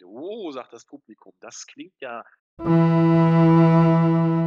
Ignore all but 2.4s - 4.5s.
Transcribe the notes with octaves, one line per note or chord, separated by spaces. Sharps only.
E3 E4